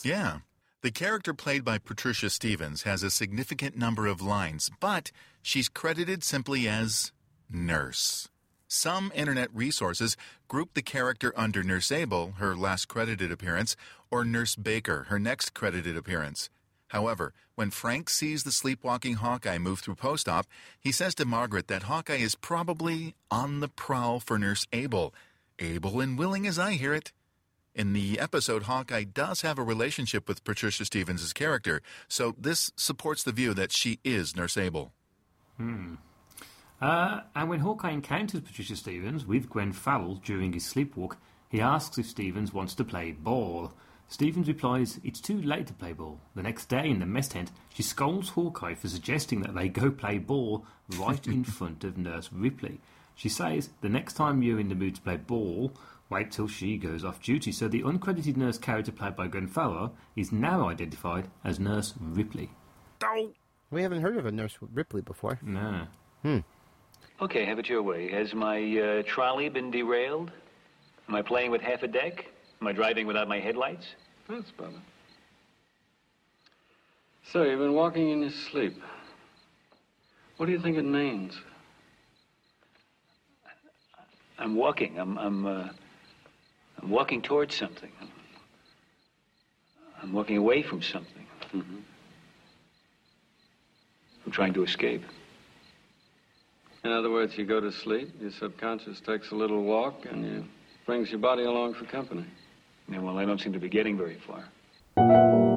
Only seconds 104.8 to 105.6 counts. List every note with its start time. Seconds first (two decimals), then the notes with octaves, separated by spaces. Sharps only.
104.97 A#2 F#5
105.09 E5
105.14 F#5
105.32 G3 A#3